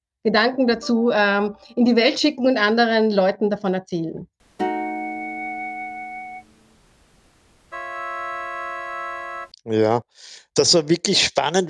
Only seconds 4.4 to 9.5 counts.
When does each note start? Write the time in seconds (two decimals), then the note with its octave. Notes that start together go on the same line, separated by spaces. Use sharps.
4.59 A3 D#4 F#4 F#5
7.72 F4 C#5 E5 E6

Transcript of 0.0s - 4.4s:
Gedanken dazu ähm, in die Welt schicken und anderen Leuten davon erzählen.